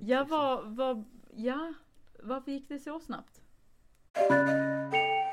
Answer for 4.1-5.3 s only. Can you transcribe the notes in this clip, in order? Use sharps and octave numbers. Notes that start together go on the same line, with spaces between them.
G4 D5 D#5 F5
C#3 D5 B5 F#6 A6
D#5
A4 G5 C#7 F7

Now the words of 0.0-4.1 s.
Ja, liksom. vad, vad, ja, varför gick det så snabbt?